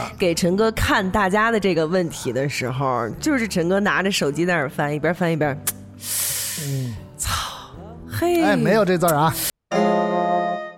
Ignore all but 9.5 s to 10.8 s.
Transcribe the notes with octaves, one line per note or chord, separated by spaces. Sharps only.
A2 F3 G#3 D#5 F5